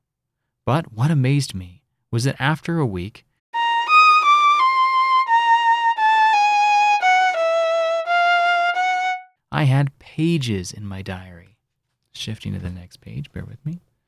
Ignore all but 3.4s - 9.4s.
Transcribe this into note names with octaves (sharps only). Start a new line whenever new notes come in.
A#5
D#6
D6
C6
A#5
A5
G#5
F#5
E5
F5
F#5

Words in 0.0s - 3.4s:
But what amazed me was that after a week,